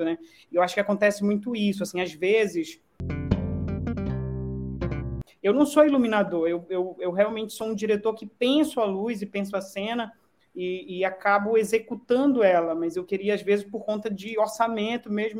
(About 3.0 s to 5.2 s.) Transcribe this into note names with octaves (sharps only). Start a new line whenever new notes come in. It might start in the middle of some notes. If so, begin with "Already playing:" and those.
Already playing: F1 F2 C3
D3
G1 F2 D3 G3
G3
A#3
G3
C2 C3
C2 A#2 F3
D3